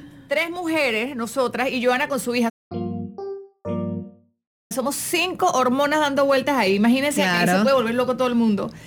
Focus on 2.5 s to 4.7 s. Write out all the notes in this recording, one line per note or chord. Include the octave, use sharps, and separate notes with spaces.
G2 F3 A#3 F4
G4
G2 F3 A#3 A#4 D5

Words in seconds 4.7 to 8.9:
Somos cinco hormonas dando vueltas ahí. Imagínense que se puede volver loco todo el mundo.